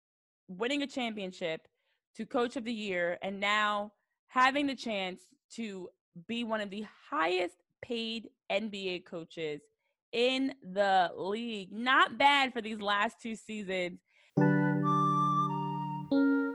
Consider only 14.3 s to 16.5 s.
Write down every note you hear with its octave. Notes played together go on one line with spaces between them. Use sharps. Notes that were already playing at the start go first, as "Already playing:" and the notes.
D3 F#3 D4 G4 B4 A5
D6
A#5
C#4 A#4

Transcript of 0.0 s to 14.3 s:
winning a championship to coach of the year and now having the chance to be one of the highest paid NBA coaches in the league. Not bad for these last two seasons